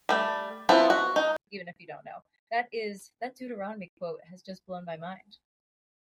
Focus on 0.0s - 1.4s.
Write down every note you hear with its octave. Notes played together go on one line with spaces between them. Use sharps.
G3 A3
B3 C4 E4 F4 A4
F#4
D#4